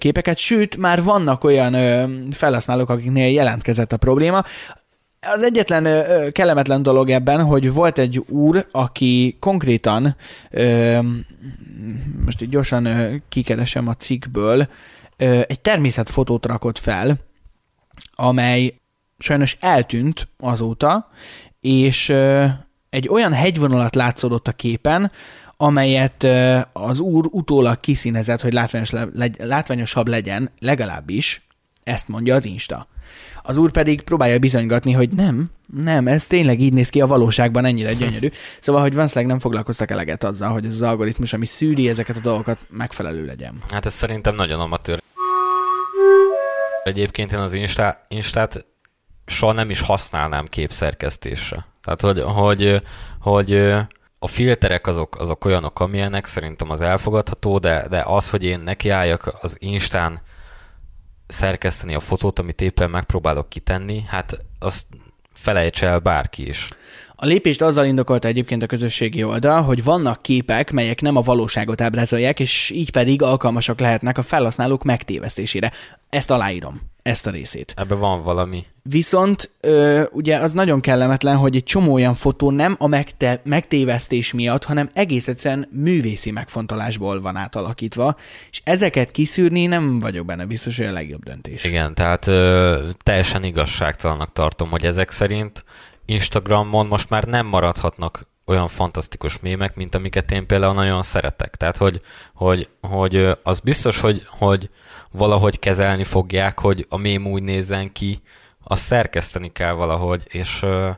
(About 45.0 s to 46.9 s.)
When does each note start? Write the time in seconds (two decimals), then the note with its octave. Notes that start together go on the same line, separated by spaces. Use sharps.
45.17 F#4 C#6 D#6
45.93 G4 C#6
46.31 C#5 E5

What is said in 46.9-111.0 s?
Egyébként én az Insta, Instát soha nem is használnám képszerkesztésre. Tehát, hogy, hogy, hogy a filterek azok, azok olyanok, amilyenek, szerintem az elfogadható, de, de az, hogy én nekiálljak az Instán szerkeszteni a fotót, amit éppen megpróbálok kitenni, hát azt felejts el bárki is. A lépést azzal indokolta egyébként a közösségi oldal, hogy vannak képek, melyek nem a valóságot ábrázolják, és így pedig alkalmasak lehetnek a felhasználók megtévesztésére. Ezt aláírom, ezt a részét. Ebben van valami. Viszont ö, ugye az nagyon kellemetlen, hogy egy csomó olyan fotó nem a megte- megtévesztés miatt, hanem egész egyszerűen művészi megfontolásból van átalakítva, és ezeket kiszűrni nem vagyok benne biztos, hogy a legjobb döntés. Igen, tehát ö, teljesen igazságtalannak tartom, hogy ezek szerint Instagramon most már nem maradhatnak olyan fantasztikus mémek, mint amiket én például nagyon szeretek. Tehát, hogy, hogy, hogy az biztos, hogy, hogy valahogy kezelni fogják, hogy a mém úgy nézzen ki, azt szerkeszteni kell valahogy, és